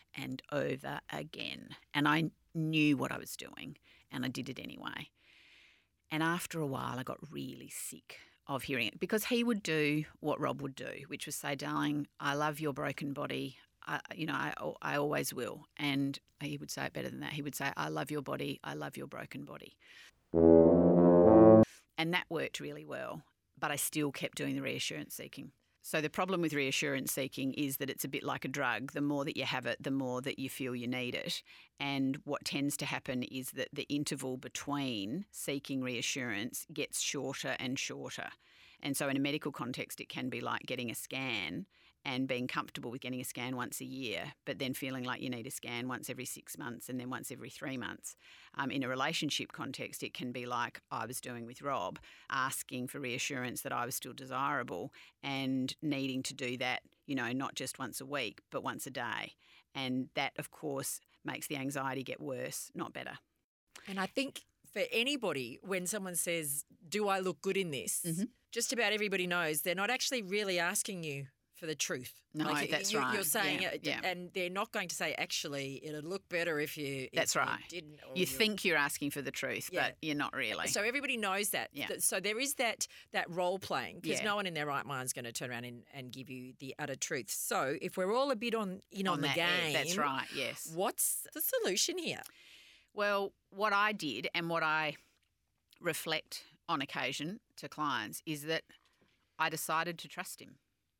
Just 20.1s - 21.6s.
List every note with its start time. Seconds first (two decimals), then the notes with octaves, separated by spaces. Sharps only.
20.34 E2
20.64 F2
20.94 F2
21.24 A2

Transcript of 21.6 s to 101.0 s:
and that worked really well. But I still kept doing the reassurance seeking. So the problem with reassurance seeking is that it's a bit like a drug. The more that you have it, the more that you feel you need it. And what tends to happen is that the interval between seeking reassurance gets shorter and shorter. And so, in a medical context, it can be like getting a scan and being comfortable with getting a scan once a year, but then feeling like you need a scan once every six months and then once every three months. Um, in a relationship context, it can be like I was doing with Rob, asking for reassurance that I was still desirable and needing to do that, you know, not just once a week, but once a day. And that, of course, makes the anxiety get worse, not better. And I think for anybody, when someone says, Do I look good in this? Mm-hmm. Just about everybody knows they're not actually really asking you for the truth. No, like, that's you, right. You're saying yeah, it, yeah. and they're not going to say actually it'd look better if you. That's right. You, didn't, you think you're asking for the truth, yeah. but you're not really. So everybody knows that. Yeah. So there is that that role playing because no one in their right mind is going to turn around and, and give you the utter truth. So if we're all a bit on in on, On the that game, that's right, yes. What's the solution here? Well, what I did and what I reflect on occasion to clients is that I decided to trust him.